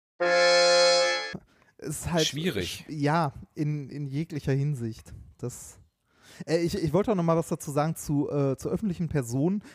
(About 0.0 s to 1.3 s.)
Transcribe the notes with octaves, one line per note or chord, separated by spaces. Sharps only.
F3 D4 A4 G#5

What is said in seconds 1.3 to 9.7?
ist halt Schwierig. Ja, in, in jeglicher Hinsicht. Das äh, ich, ich wollte auch noch mal was dazu sagen zu, äh, zu öffentlichen Personen,